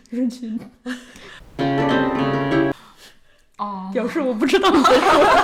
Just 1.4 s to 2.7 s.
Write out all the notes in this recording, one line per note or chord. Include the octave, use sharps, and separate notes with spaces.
C#3 C#4 F4 G5
A4 B4 D5
G3 C4 D#5
C#3 A3
A#4
E4 G4 C#5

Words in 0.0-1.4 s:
任群，